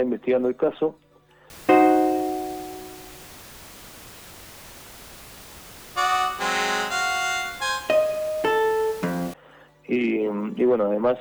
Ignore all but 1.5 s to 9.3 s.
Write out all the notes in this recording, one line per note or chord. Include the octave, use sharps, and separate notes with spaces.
D#4 F#4 C5
F#4 D5 D#6
F#3 G#3 C4
F#4 F5
C5 G#5
D#5
A4
F2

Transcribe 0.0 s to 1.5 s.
investigando el caso.